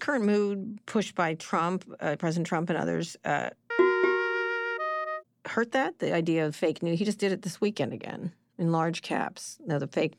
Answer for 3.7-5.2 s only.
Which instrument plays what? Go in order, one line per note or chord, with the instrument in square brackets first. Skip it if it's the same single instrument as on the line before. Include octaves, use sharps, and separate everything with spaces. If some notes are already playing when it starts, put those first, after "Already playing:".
Already playing: [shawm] A#4
[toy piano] F#4
G4
[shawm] D#5
D#5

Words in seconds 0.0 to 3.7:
current mood pushed by Trump, uh, President Trump, and others uh,